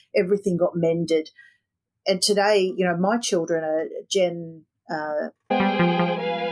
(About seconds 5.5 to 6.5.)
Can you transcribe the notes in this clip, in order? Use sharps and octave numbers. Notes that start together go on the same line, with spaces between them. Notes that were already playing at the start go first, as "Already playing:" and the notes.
Already playing: G#3 B3 G#4 C5 G5
G3
F3
F3
B4 F5 G#5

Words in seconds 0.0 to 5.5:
Everything got mended. And today, you know, my children are Gen uh,